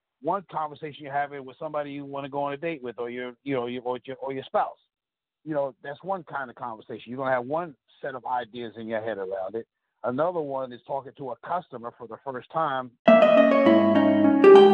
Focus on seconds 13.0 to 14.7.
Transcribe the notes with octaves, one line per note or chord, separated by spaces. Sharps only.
A#3 E5
D#5
C#4 D#5
C#5
G#2 E4
C#4 D#4
C#4
G4
G#3 G5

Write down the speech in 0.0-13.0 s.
One conversation you're having with somebody you want to go on a date with, or your, you know, your, or your, or your spouse. You know, that's one kind of conversation. You're gonna have one set of ideas in your head around it. Another one is talking to a customer for the first time.